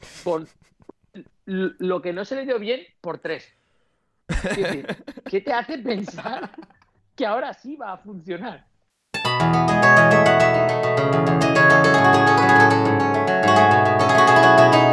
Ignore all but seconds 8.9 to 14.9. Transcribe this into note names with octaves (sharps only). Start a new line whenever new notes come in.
A5
B2 B5
E2
B3
G#3 D#5
B2 C#5
E2 D#5
A3 E5
B2 F#5
B2 E5
D#4
A3
B2
C#3
E2
E2
E3 D#5
C#3 C#5
E2 A4
F#3 A4
A2 G#4
F#4
A2 G#4
C#4 A4
F#3 B4
G#4
A2 A4
F#3 A4
G#2
C#4
A3
F#3
G#2 F#4
A3 G#4
B2
B2
C#4 A4
G#4
A3 F#4
B2 G#4
E4
F#3 F#4
B2 E4
B2 D#4